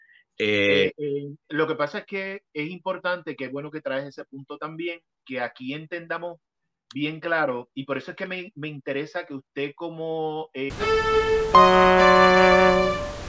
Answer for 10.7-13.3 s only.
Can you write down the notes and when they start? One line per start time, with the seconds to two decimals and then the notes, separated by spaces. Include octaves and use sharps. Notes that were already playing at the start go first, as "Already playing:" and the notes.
10.81 A4
11.55 F#3 D#5 C6
11.97 D5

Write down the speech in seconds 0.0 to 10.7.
Eh, eh, eh, lo que pasa es que es importante, que es bueno que traes ese punto también, que aquí entendamos bien claro, y por eso es que me, me interesa que usted como